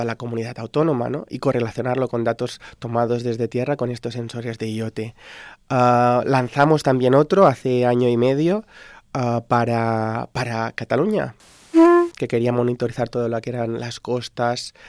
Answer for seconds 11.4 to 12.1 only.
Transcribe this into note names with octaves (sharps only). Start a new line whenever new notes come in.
E4
F4